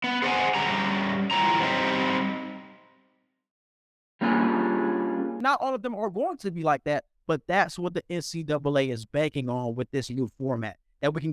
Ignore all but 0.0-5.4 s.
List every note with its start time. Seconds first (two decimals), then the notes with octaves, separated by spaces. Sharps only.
0.04 B3
0.22 G#4 C5 D5 D#5 F#5 G#5
0.55 G3 C#4 G4 A#5
1.31 E3 F4 C#5 G5 A#5
1.60 G3 C4 D#4 G4
4.21 G3 A#3 C#4 D4 F4 G#4